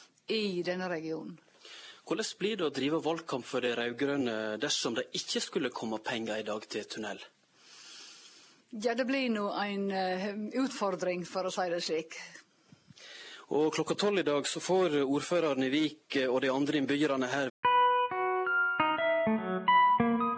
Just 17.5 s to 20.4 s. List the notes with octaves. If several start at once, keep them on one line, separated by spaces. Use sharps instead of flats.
B4
F#4
F6
D#4
E5
A3
F#3
B5
A#3
D#6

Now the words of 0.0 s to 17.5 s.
i denne regionen. Hvordan blir det å drive valgkamp for de rød-grønne dersom det ikke skulle komme penger i dag til tunnel? Ja, det blir nå en uh, utfordring, for å si det slik. Og Klokka tolv i dag så får ordføreren i Vik og de andre innbyggerne her